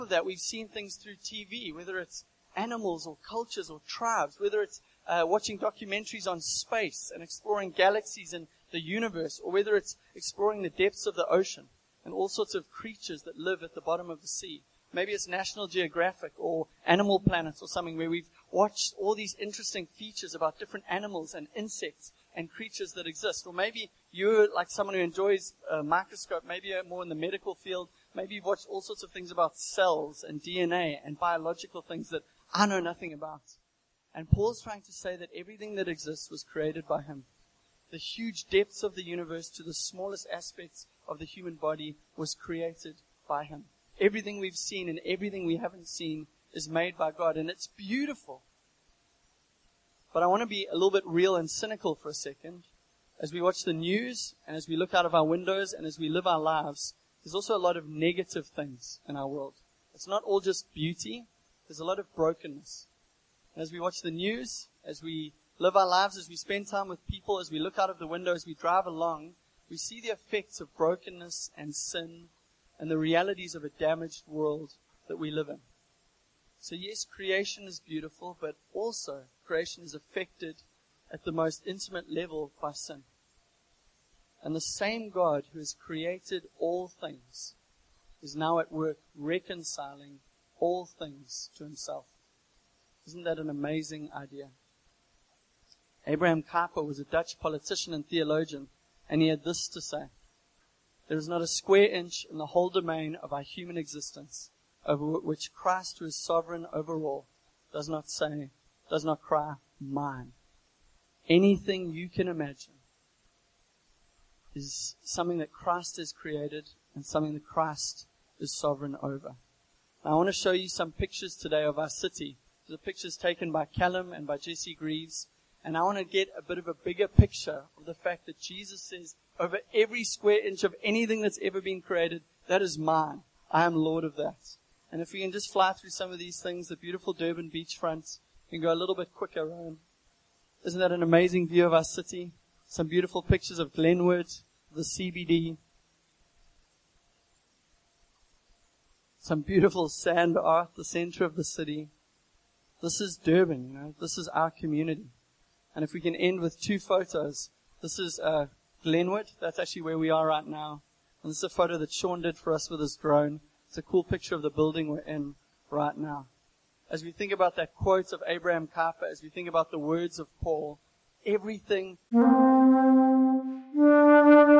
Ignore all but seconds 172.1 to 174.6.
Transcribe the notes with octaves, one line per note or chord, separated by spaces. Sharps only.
A#3
C4
D4